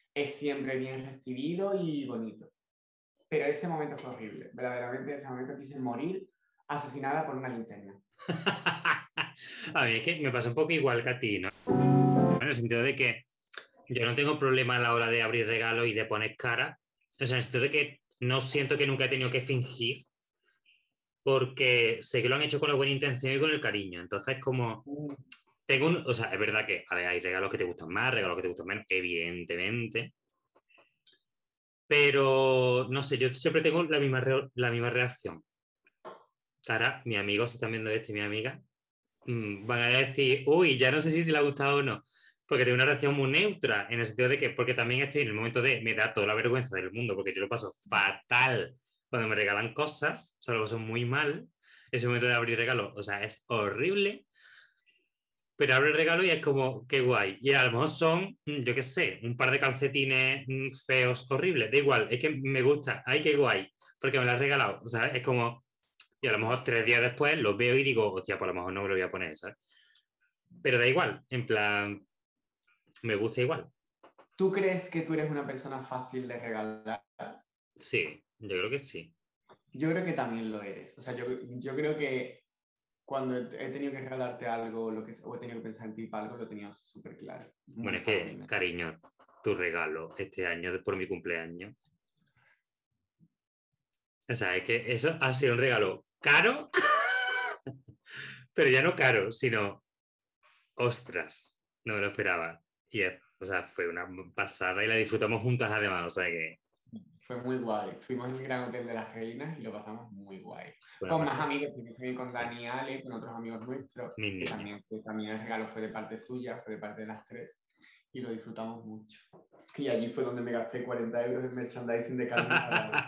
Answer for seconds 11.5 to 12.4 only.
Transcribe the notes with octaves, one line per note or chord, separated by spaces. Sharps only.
C#3 F#3 B3
F3 A3 C4